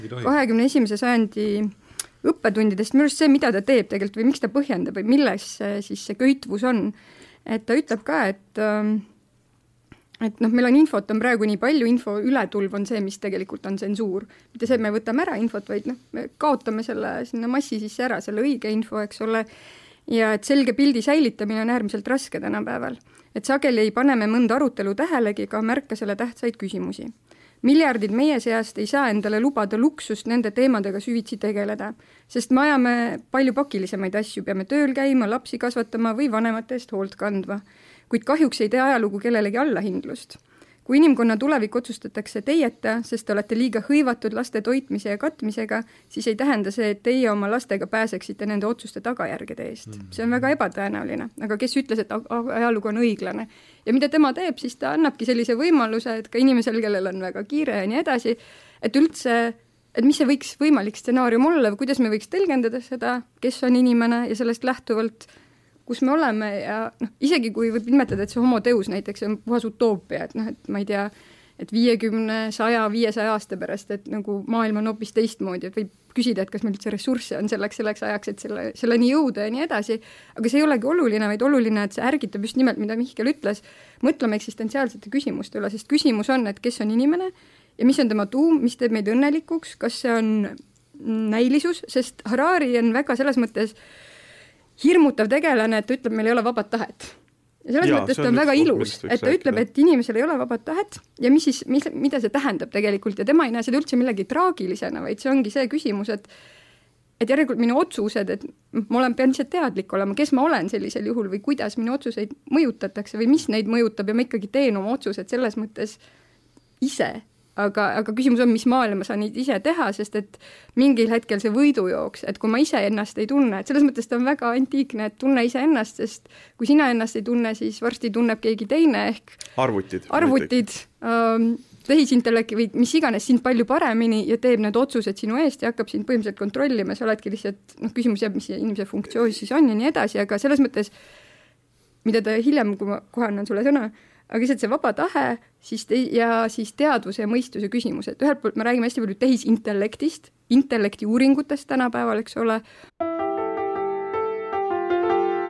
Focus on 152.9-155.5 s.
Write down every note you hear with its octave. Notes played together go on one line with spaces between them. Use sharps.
E4
G4
A4
G4
G4
A4
G4
F4
F4
A4
G4